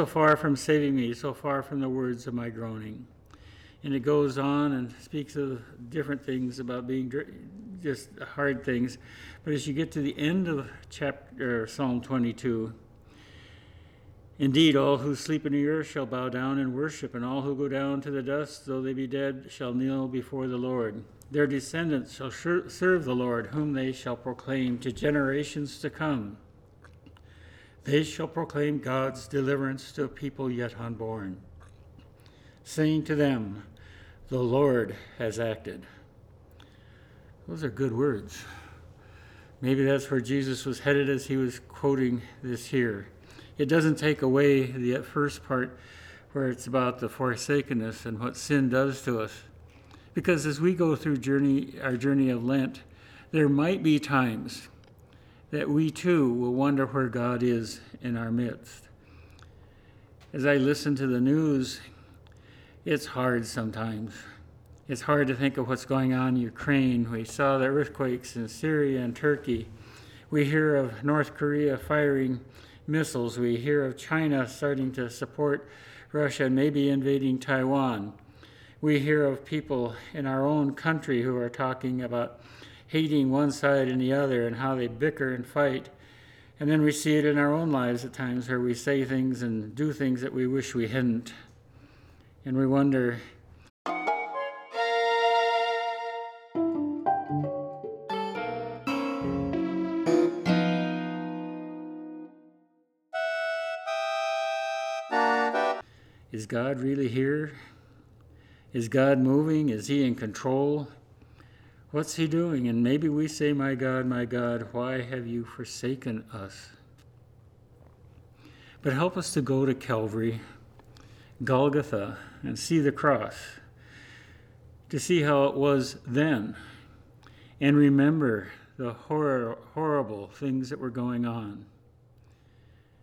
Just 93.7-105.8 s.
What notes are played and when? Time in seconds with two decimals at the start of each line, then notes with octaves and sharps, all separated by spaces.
93.86 F3 D#4 F4 F#5
94.07 A#4 E5 G#5
94.33 C#5 C6
94.74 A#4 F5 A#5
96.55 E4
96.75 D4
97.06 G5
97.30 D3
97.44 C#5
97.84 A4
98.10 G3 A4 A5
98.35 B1 A#4 F5
98.87 A#3 C#4 C5 C#5 B5 E6
99.21 C2 F2 C#3
99.53 F#3 E4
100.06 A#2 C#3 E3 D#4 F4
100.46 F3 B3 D#4
103.14 E5 F#5
103.87 E5 G5 D#6
105.11 A#3 D4 F#4 A5 A#5
105.54 D4 F#4 G4 B4 E5 G5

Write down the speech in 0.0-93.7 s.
far from saving me, so far from the words of my groaning? And it goes on and speaks of different things about being just hard things. But as you get to the end of chapter Psalm 22, Indeed, all who sleep in the earth shall bow down and worship, and all who go down to the dust, though they be dead, shall kneel before the Lord. Their descendants shall serve the Lord, whom they shall proclaim to generations to come. They shall proclaim God's deliverance to a people yet unborn, saying to them, The Lord has acted. Those are good words. Maybe that's where Jesus was headed as he was quoting this here. It doesn't take away the first part where it's about the forsakenness and what sin does to us. Because as we go through journey, our journey of Lent, there might be times that we too will wonder where God is in our midst. As I listen to the news, it's hard sometimes. It's hard to think of what's going on in Ukraine. We saw the earthquakes in Syria and Turkey. We hear of North Korea firing missiles. We hear of China starting to support Russia and maybe invading Taiwan. We hear of people in our own country who are talking about hating one side and the other and how they bicker and fight. And then we see it in our own lives at times where we say things and do things that we wish we hadn't. And we wonder